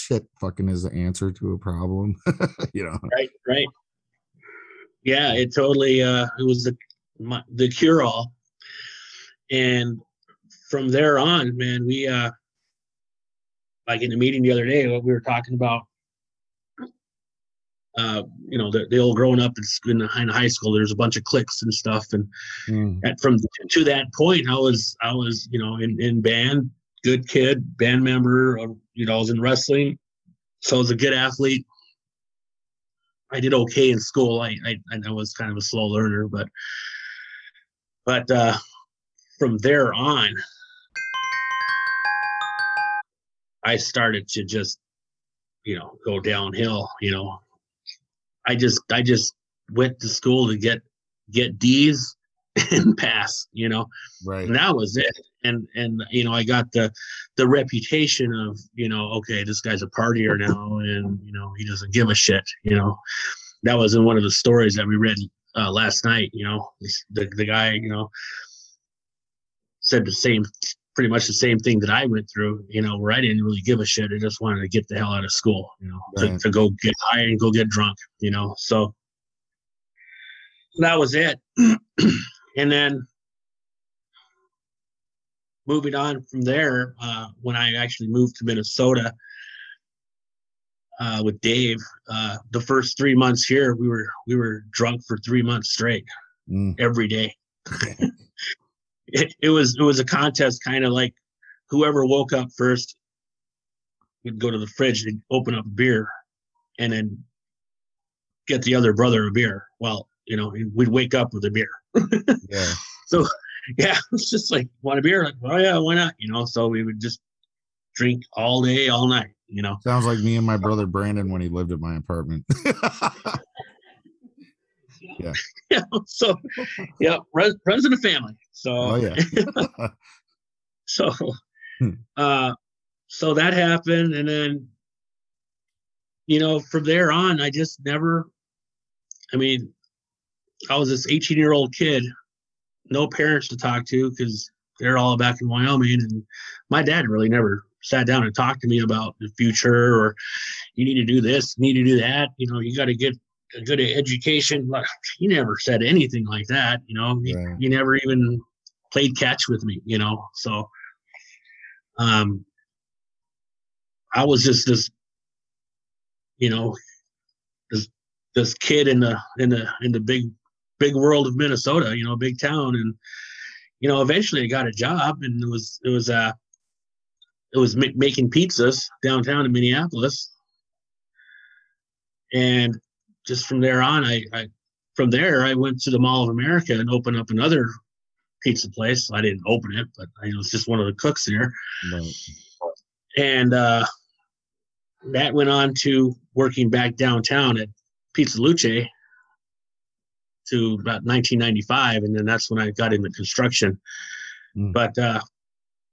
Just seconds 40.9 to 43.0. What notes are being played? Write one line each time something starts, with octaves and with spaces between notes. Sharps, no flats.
G6 C7 D#7
C6
C7
G6 A#6 C#7
C6
G#6
C#6 G6 A#6
G6
G#5 G#6
G#5
D#6
G6
G#5